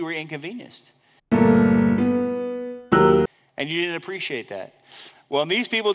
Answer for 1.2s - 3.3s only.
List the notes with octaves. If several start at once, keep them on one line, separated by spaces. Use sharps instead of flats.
G1 A#2 A3 A#4
B3
D#2 F#3 G4 A#4 E6 F#6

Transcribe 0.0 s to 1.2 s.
you were inconvenienced